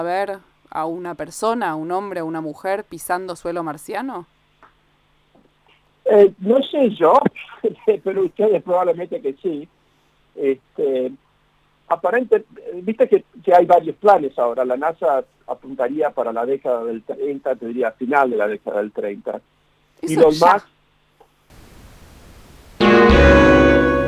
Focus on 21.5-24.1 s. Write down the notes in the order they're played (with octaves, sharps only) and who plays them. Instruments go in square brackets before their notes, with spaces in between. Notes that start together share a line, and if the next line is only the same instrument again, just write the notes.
[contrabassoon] A#2 [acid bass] G#3 [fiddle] F#4
[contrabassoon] G#1 [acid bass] C#2 [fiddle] B4 C#5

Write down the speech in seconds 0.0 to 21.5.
a ver a una persona, a un hombre, a una mujer pisando suelo marciano? Eh, no sé yo, pero ustedes probablemente que sí. Este, aparente, viste que, hay varios planes ahora. La NASA apuntaría para la década del 30, te diría final de la década del 30. y Elon Musk